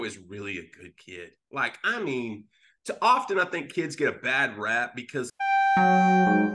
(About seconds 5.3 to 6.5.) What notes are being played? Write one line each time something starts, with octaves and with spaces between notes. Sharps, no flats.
G5
F#3
G#2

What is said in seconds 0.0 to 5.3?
is really a good kid. Like I mean, to often I think kids get a bad rap because